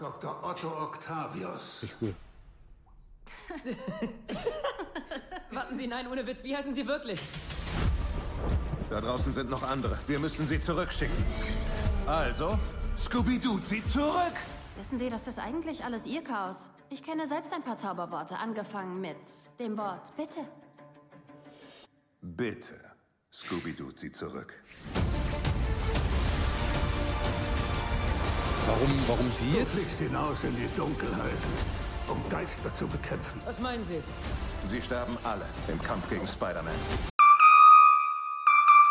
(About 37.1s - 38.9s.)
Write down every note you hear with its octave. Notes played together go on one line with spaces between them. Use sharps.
D6
D#6
D6
D6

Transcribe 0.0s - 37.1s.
Dr. Otto Octavius. Warten Sie, nein, ohne Witz, wie heißen Sie wirklich? Da draußen sind noch andere. Wir müssen sie zurückschicken. Also, Scooby-Doo, sie zurück! Wissen Sie, das ist eigentlich alles Ihr Chaos. Ich kenne selbst ein paar Zauberworte, angefangen mit dem Wort Bitte. Bitte, Scooby-Doo, sie zurück. Warum, warum sie Du jetzt? fliegst hinaus in die Dunkelheit, um Geister zu bekämpfen. Was meinen Sie? Sie sterben alle im Kampf gegen Spider-Man.